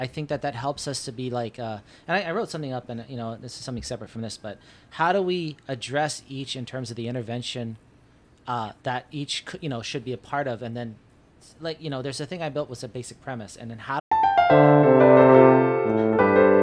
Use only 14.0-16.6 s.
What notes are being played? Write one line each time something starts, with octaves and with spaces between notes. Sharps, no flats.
A5
G5
F5
D3 C5 E5
C3 A4 C5
B4 D5
A4 C5
G4
F4 A4
A2
A4
G2 G4 B4
A4 C5